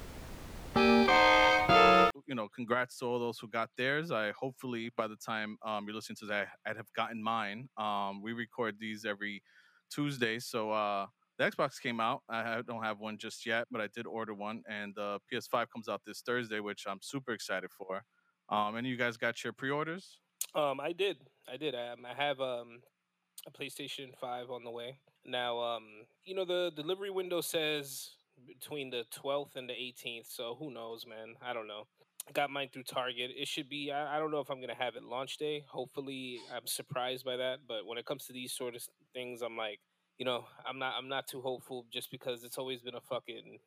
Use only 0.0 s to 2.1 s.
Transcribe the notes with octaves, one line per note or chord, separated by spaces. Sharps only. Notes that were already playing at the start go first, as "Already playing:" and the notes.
A#3 G4 D5 G#5 E6
D#4 C5 F#5 A5 D6
F#3 E4 A4 A#4 C#5 F5 D#6